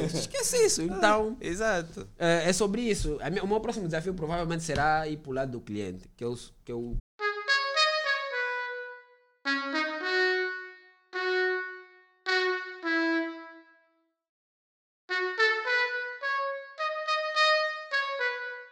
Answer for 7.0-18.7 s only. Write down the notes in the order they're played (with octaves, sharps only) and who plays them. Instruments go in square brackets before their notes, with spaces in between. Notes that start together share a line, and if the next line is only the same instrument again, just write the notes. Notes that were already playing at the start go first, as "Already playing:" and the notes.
[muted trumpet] G#4
C#5
D#5
C#5
B4
C#4
D#4
F#4
F#4
F#4
E4
F#4
A4
B4
C#5
D#5
D#5
D#5
C#5
B4